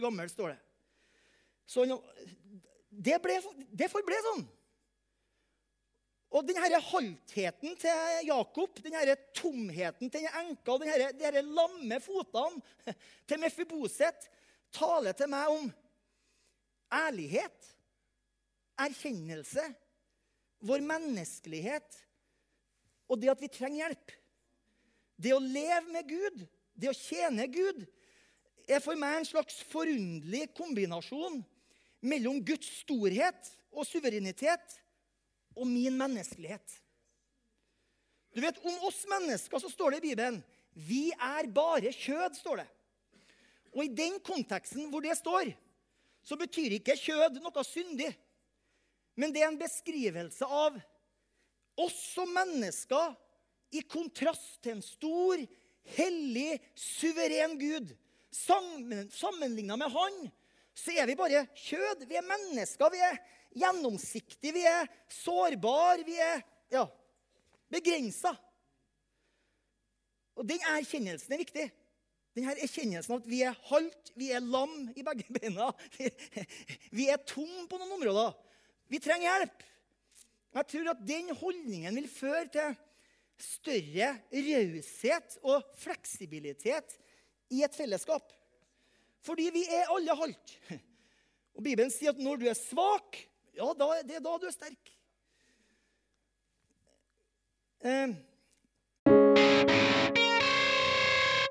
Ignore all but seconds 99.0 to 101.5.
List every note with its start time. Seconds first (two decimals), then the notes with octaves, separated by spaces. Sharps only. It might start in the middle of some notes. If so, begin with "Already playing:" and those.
99.06 G#3 C#4
99.37 D3 G#4
99.69 C2 A2
100.16 A#4
100.41 C5 C#5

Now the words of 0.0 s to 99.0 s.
gammel, står det. Så han, det, ble, det forble sånn. Og denne haltheten til Jakob, denne tomheten til enka og denne, denne lamme fotene til Mefiboset taler til meg om ærlighet, erkjennelse, vår menneskelighet og det at vi trenger hjelp. Det å leve med Gud, det å tjene Gud, er for meg en slags forunderlig kombinasjon mellom Guds storhet og suverenitet og min menneskelighet. Du vet, Om oss mennesker så står det i Bibelen vi er bare kjød. står det. Og i den konteksten hvor det står, så betyr ikke kjød noe syndig. Men det er en beskrivelse av oss som mennesker i kontrast til en stor, hellig, suveren Gud. Sammenligna med Han så er vi bare kjød. Vi er mennesker. Vi er gjennomsiktige, vi er sårbare, vi er ja, begrensa. Og den erkjennelsen er viktig. Denne erkjennelsen av at vi er halvt, vi er lam i begge beina. Vi er tom på noen områder. Vi trenger hjelp. Jeg tror at den holdningen vil føre til større raushet og fleksibilitet i et fellesskap. Fordi vi er alle halvt. Og Bibelen sier at når du er svak, ja, da, det er da du er sterk. Eh,